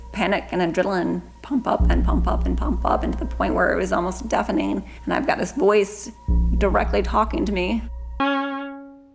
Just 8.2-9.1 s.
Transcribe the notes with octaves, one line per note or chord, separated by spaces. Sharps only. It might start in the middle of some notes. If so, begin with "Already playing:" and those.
Already playing: C#4